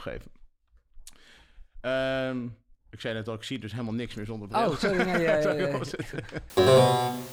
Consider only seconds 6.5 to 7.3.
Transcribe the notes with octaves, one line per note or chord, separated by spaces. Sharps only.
F#2
C3
B2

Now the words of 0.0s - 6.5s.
geven. Ehm, ik zei net al, ik zie dus helemaal niks meer zonder bril. Oh, sorry. Nee, ja, ja, ja.